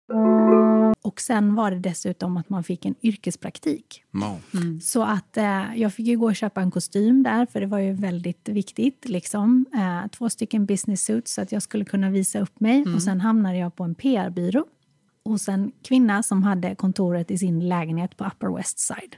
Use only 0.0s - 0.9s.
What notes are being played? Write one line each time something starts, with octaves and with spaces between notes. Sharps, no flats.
A3 B4
F#4
E4
F#4
A4